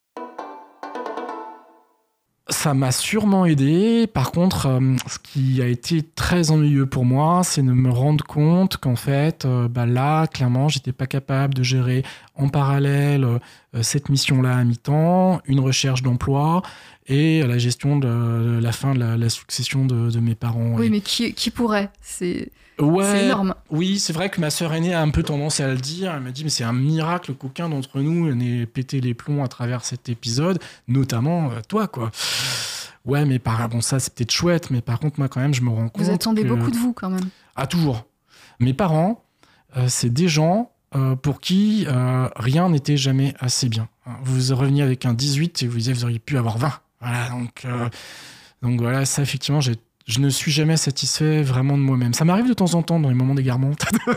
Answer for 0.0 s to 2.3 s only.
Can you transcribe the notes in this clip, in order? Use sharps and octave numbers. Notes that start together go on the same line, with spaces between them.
B3 E4
D4 G4
D4 G4
B3 E4
A3 D4
B3 E4
E4 A4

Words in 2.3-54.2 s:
Ça m'a sûrement aidé. Par contre, euh, ce qui a été très ennuyeux pour moi, c'est de me rendre compte qu'en fait, euh, bah là, clairement, j'étais pas capable de gérer en parallèle euh, cette mission-là à mi-temps, une recherche d'emploi et la gestion de, la fin de la, la succession de, de mes parents. Oui, Et- mais qui, qui pourrait? C'est ouais, énorme. oui, c'est vrai que ma sœur aînée a un peu tendance à le dire. Elle m'a dit, mais c'est un miracle qu'aucun d'entre nous n'ait pété les plombs à travers cet épisode, notamment euh, toi, quoi. Ouais, mais par bon, ça c'est peut-être chouette, mais par contre, moi, quand même, je me rends compte. Vous attendez que- beaucoup de vous quand même. Ah, toujours. Mes parents, euh, c'est des gens euh, pour qui euh, rien n'était jamais assez bien. Vous reveniez avec un 18 et vous disiez, vous auriez pu avoir 20. Voilà, donc, euh, donc voilà, ça, effectivement, je ne suis jamais satisfait vraiment de moi-même. Ça m'arrive de temps en temps dans les moments d'égarement,